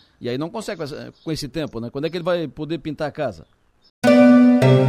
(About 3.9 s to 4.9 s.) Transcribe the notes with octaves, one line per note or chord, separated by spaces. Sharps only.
B3 D5
C3 G3 E5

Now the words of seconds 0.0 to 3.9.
E aí não consegue com esse tempo, né? Quando é que ele vai poder pintar a casa?